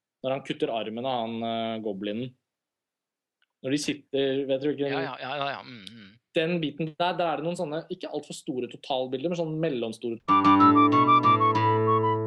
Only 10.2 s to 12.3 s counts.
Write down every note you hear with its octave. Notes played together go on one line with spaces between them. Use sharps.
G2 D6
G2 D6
A2 E6
D6
B2 C#6
D6
A2 D6
C#6
A2 B5
C#6
B5